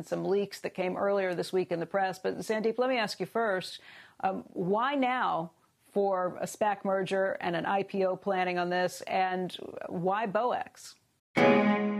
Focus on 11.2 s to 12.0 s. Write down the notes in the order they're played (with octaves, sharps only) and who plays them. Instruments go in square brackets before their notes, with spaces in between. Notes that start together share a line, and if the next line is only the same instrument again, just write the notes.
[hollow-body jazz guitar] D#2 C#3 E3 B3 [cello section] G#3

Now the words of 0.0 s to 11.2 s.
some leaks that came earlier this week in the press. But Sandeep, let me ask you first um, why now for a SPAC merger and an IPO planning on this, and why BowX?